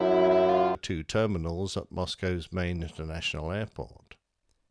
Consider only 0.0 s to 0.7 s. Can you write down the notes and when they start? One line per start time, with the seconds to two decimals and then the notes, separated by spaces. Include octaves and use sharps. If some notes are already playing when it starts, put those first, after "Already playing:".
Already playing: F#2 E4
0.31 E4
0.49 F4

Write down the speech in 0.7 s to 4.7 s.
two terminals at Moscow's main international airport.